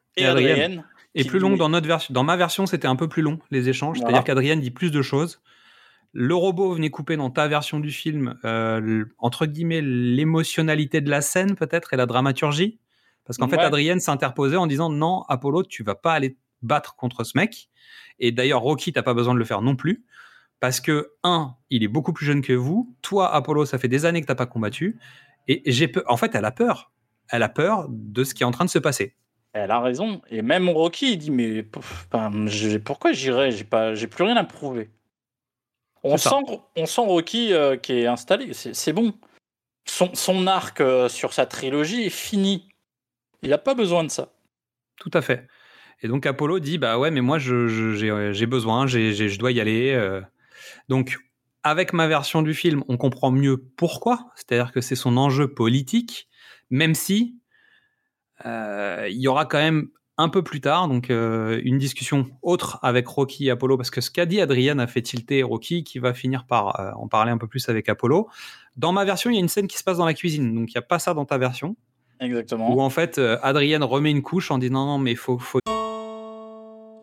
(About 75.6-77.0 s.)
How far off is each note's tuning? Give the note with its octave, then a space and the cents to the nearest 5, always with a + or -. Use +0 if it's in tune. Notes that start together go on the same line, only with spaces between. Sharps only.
A3 +0 A#5 +0 C#6 +0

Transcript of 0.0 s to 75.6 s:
et Adrienne. Adrienne, Et plus long lui- dans notre version. Dans ma version, c'était un peu plus long les échanges. Voilà. C'est-à-dire qu'Adrienne dit plus de choses. Le robot venait couper dans ta version du film, euh, entre guillemets, l'émotionnalité de la scène peut-être et la dramaturgie? Parce qu'en fait. Adrienne s'interposait en disant non, Apollo, tu vas pas aller te battre contre ce mec. Et d'ailleurs, Rocky, t'as pas besoin de le faire non plus. Parce que, un, il est beaucoup plus jeune que vous. Toi, Apollo, ça fait des années que t'as pas combattu. Et j'ai peur. En fait, elle a peur. Elle a peur de ce qui est en train de se passer. Elle a raison. Et même Rocky, il dit mais ben, pourquoi J'ai pas, j'ai plus rien à prouver. On sent, on sent Rocky euh, qui est installé. C'est bon. Son, son arc euh, sur sa trilogie est fini. Il n'a pas besoin de ça. Tout à fait. Et donc Apollo dit bah ouais mais moi je- je- j'ai euh, j'ai besoin, j'ai j'ai- je dois y aller. euh. Donc avec ma version du film, on comprend mieux pourquoi. C'est-à-dire que c'est son enjeu politique, même si il y aura quand même un peu plus tard donc euh, une discussion autre avec Rocky et Apollo parce que ce qu'a dit Adrian a fait tilter Rocky qui va finir par euh, en parler un peu plus avec Apollo. Dans ma version, il y a une scène qui se passe dans la cuisine, donc il n'y a pas ça dans ta version Exactement. où en fait euh, Adrienne remet une couche en disant non mais il faut, faut